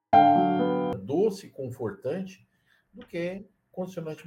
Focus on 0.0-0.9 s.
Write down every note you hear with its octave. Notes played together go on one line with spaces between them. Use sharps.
D3 F5 G5
F#3
B3